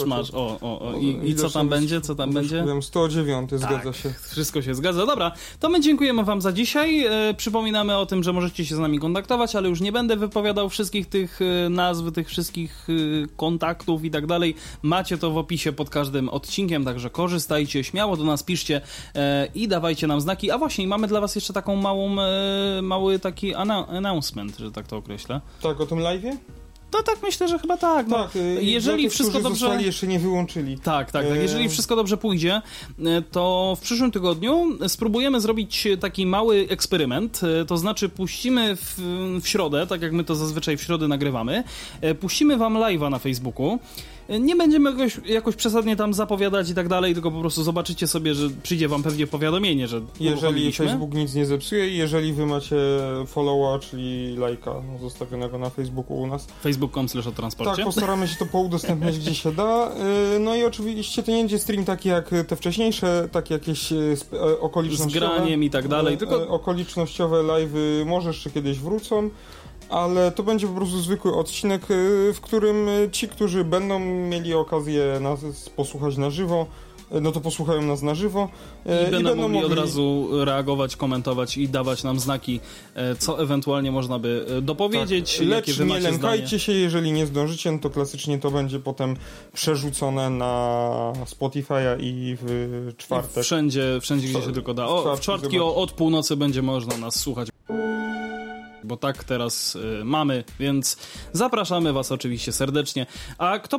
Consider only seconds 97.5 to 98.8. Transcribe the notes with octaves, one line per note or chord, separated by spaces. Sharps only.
A3 D4 F#5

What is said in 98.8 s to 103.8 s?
bo tak teraz e, mamy, więc zapraszamy was oczywiście serdecznie. A kto